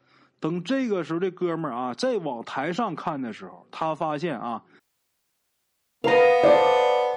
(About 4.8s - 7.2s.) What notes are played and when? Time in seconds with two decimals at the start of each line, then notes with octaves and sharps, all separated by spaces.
6.04 B3 A#4 B4 D#5 F5 A#5
6.43 A4 C5 D5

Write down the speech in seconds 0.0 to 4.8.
等这个时候，这哥们儿啊，再往台上看的时候，他发现啊，